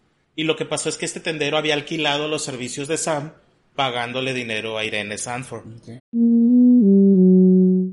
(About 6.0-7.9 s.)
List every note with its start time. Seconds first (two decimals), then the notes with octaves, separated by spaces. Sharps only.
6.14 A#3
6.48 B3
6.82 G3
7.15 F#3